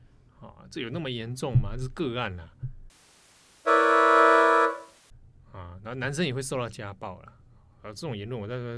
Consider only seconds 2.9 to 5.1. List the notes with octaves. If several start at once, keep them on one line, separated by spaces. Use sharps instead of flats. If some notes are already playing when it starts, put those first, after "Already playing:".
E4 A#4 B4 C#5 D5 E5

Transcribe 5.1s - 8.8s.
啊，然后男生也会受到家暴了啊。”这种言论，我在